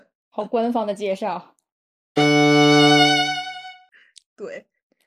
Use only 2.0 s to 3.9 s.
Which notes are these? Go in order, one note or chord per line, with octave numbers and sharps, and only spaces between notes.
D3 F#5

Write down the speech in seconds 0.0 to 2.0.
好官方的介绍。